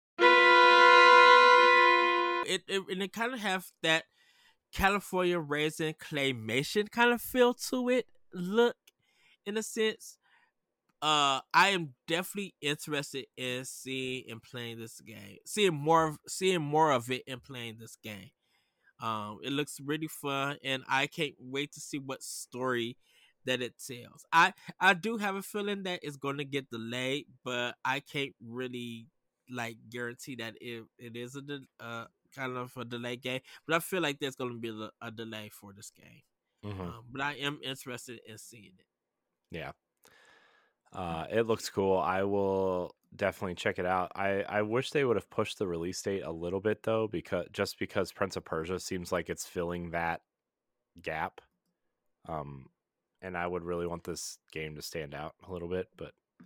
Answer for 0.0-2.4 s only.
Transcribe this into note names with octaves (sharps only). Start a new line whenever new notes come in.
F4 B4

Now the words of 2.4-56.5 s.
It, it and it kind of have that California raisin claymation kind of feel to it. Look, in a sense. Uh, I am definitely interested in seeing and playing this game, seeing more, of, seeing more of it and playing this game. Um, it looks really fun, and I can't wait to see what story that it tells. I I do have a feeling that it's going to get delayed, but I can't really like guarantee that it it is a uh, kind of a delay game. But I feel like there's going to be a, a, delay for this game. Mm-hmm. Um, but I am interested in seeing it. Yeah, uh, it looks cool. I will definitely check it out. I I wish they would have pushed the release date a little bit though, because just because Prince of Persia seems like it's filling that gap. Um, and I would really want this game to stand out a little bit. But